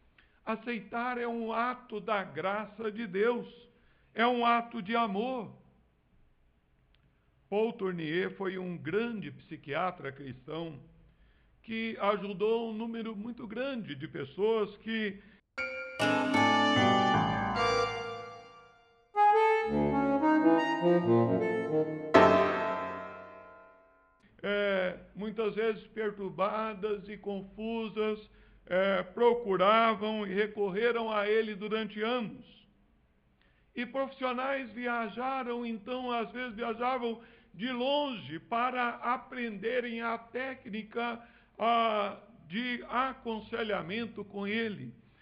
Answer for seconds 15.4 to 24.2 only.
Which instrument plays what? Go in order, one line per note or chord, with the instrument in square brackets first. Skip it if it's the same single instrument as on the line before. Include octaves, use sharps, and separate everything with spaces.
[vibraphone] C5 [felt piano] F6 C#7 D7
[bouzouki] E3 G#3 A4 [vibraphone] C4 D4 [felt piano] D#5
[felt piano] A2 [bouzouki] A4 G#5 [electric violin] D5
[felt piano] G2 B2 [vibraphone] G3 G5
[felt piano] A1
[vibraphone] A#4 B4 [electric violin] F5 D6
[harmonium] G#4
A4
D2
C#4
D#4
E3
A#5
F3
A#2
F#2
A4
D#3
[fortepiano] F#2 D#4 G4 A4 C5 E5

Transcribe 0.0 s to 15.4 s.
Aceitar é um ato da graça de Deus, é um ato de amor. Paul Tournier foi um grande psiquiatra cristão que ajudou um número muito grande de pessoas que,